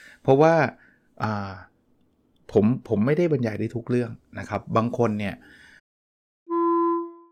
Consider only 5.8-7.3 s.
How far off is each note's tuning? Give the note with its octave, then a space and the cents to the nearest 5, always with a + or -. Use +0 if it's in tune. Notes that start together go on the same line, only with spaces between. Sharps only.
E4 +45